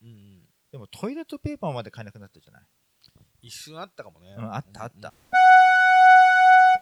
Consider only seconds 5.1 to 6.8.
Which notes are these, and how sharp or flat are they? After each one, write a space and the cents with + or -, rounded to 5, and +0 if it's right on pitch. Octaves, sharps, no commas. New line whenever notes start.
F#5 +5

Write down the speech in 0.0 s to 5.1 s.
うんうんでもトイレットペーパーまで買えなくなったじゃない？一瞬あったかもね、うんあったあった。